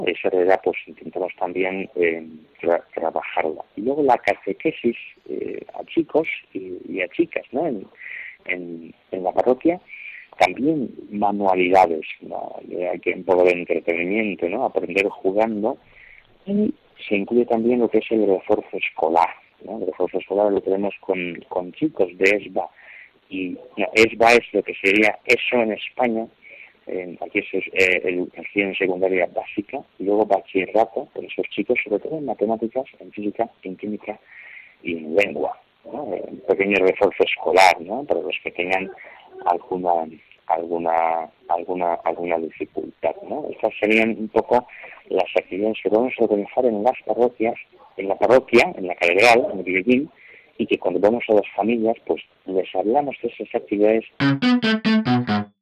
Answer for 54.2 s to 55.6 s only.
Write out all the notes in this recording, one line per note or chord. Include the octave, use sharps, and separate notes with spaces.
C#3
B3
A3
A3
B2
G#2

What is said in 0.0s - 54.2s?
Esa realidad pues intentamos también eh, tra trabajarla. Y luego la catequesis eh, a chicos y, y, a chicas, ¿no? En, en, en la parroquia, también manualidades, ¿no? Hay que un poco de entretenimiento, ¿no? Aprender jugando y se incluye también lo que es el refuerzo escolar, ¿no? El refuerzo escolar lo tenemos con, con chicos de ESBA y no, ESBA es lo que sería eso en España, eh, aquí es eh, educación secundaria básica, y luego bachillerato, por esos chicos, sobre todo en matemáticas, en física, en química y en lengua. Un pequeño refuerzo escolar, ¿no? Para los que tengan alguna alguna alguna alguna dificultad ¿no? estas serían un poco las actividades que a organizar en las parroquias en la parroquia en la catedral en Medellín y que cuando vamos a las familias, pues les hablamos de esas actividades